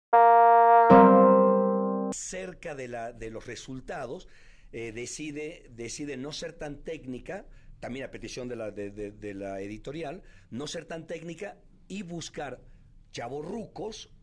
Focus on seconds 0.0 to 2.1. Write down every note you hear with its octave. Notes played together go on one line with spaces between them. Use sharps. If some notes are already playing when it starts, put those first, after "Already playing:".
A#3
G3 C4 A#4